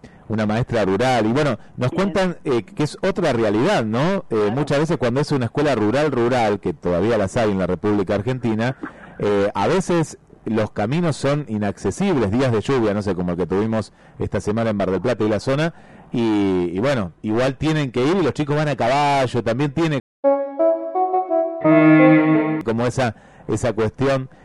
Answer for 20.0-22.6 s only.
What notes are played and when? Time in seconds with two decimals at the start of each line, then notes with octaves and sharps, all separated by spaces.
20.24 C#4
20.59 E4
20.95 F#4
21.13 F#4
21.30 E4
21.64 D#3 D#4
21.72 E4
21.81 D#4
21.99 C4
22.34 A3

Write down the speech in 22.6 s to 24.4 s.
como esa, esa cuestión